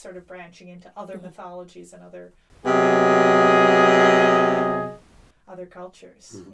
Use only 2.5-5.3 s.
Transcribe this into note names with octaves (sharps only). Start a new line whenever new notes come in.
C3 F#3 B3 G#4 D#5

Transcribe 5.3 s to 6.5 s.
other cultures. Mhm.